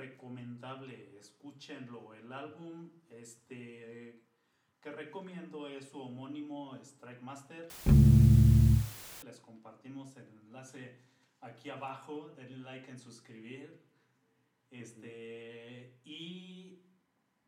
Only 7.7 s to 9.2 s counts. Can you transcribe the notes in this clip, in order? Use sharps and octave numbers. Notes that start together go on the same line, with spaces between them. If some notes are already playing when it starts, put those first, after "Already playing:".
C#2 A2